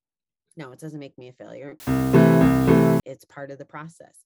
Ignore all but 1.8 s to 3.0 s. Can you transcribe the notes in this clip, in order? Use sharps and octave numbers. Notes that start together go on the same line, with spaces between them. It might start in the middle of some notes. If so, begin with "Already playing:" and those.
C2
C3 E3 A3
C2
C3 E3 A3